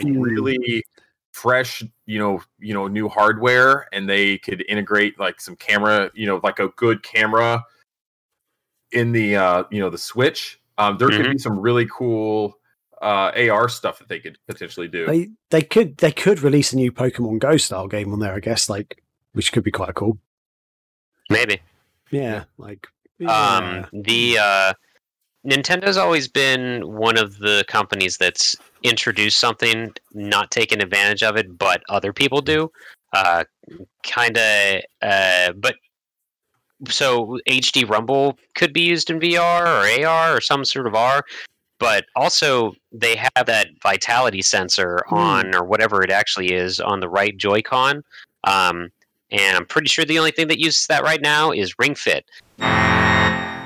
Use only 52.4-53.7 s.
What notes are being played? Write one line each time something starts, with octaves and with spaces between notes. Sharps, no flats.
F2 A2 C3 A#6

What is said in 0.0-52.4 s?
Mm. really fresh, you know, you know, new hardware and they could integrate like some camera, you know, like a good camera in the uh, you know, the Switch, um, there could Mhm. be some really cool uh AR stuff that they could potentially do. They they could they could release a new Pokemon Go style game on there, I guess, like which could be quite cool. Maybe. Yeah, like yeah. Um, the uh, Nintendo's always been one of the companies that's introduced something, not taken advantage of it, but other people do. Uh, kind of, uh, but so HD Rumble could be used in VR or AR or some sort of R, but also they have that vitality sensor Hmm. on or whatever it actually is on the right Joy-Con. Um, and I'm pretty sure the only thing that uses that right now is Ring Fit.